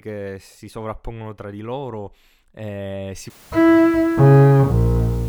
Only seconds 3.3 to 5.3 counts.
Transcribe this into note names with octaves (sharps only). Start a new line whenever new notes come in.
E4
C#3
A#1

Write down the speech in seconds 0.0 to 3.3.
che si sovrappongono tra di loro, si